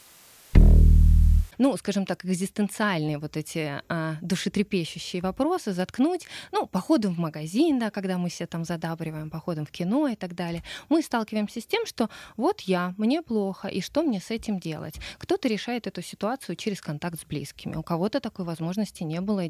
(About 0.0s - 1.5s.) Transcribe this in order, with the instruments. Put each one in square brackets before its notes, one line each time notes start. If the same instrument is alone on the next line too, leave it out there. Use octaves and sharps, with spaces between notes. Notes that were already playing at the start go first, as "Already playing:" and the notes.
[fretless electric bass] D#1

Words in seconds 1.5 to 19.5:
ну, скажем так, экзистенциальные вот эти а, душетрепещущие вопросы заткнуть ну, походом в магазин, да, когда мы все там задабриваем, походом в кино и так далее, мы сталкиваемся с тем, что вот я, мне плохо, и что мне с этим делать? Кто-то решает эту ситуацию через контакт с близкими, у кого-то такой возможности не было, и